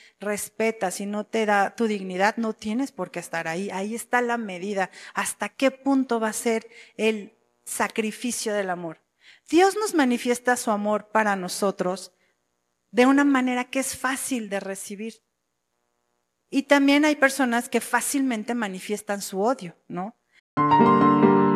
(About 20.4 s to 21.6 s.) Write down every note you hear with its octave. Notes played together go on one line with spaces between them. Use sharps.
D3 C6
A#5
G3 A#3
C6
D3 C6
G3 A#3